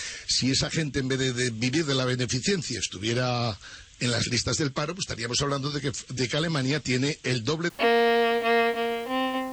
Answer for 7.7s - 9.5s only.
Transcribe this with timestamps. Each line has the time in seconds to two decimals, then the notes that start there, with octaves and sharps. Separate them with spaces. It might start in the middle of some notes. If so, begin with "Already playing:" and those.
7.79 A#3
8.43 A#3
8.75 A#3
9.08 C4